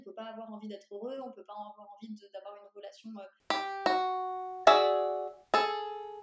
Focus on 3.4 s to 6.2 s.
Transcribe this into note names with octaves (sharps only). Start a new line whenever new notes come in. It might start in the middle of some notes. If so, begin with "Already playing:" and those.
G4
F#4
F#4 G#4 D5 E5
G#4 A4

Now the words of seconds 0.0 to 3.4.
peut pas avoir envie d'être heureux, on peut pas avoir envie d'avoir une relation euh,